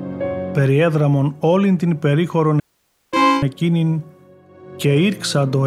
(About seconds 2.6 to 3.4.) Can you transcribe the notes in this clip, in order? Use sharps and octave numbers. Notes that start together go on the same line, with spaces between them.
C#4 E4 C5